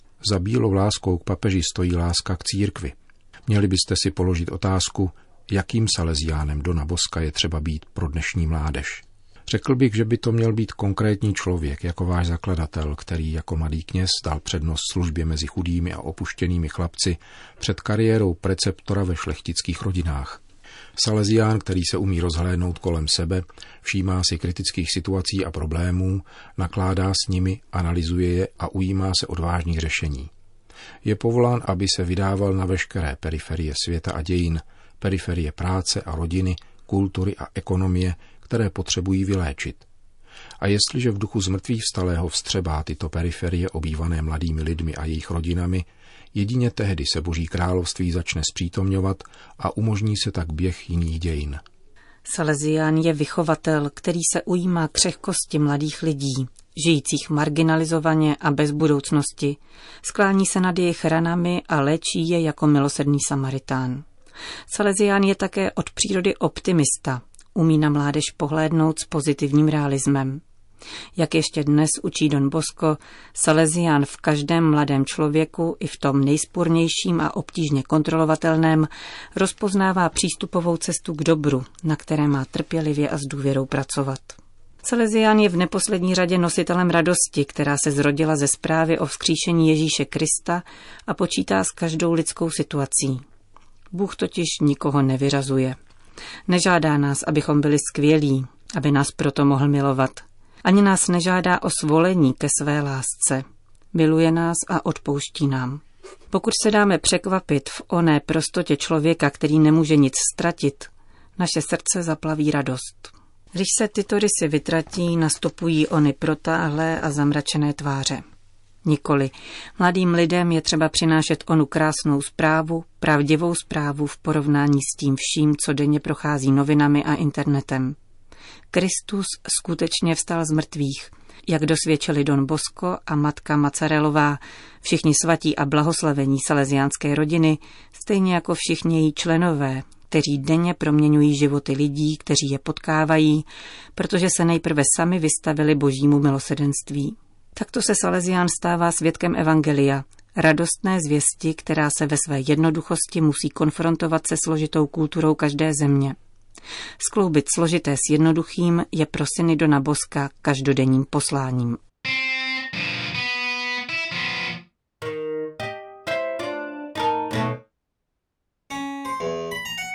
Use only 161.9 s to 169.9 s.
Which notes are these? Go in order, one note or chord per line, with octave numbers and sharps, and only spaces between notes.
C4
G2 F3
B3
E4
F3 B3
D#3
G4 D#5
E4 C5 E5
D4 F4
D#4 A4 A#4
D#2 B2 A3
C#4
C5
E2
B5
A#5
F#5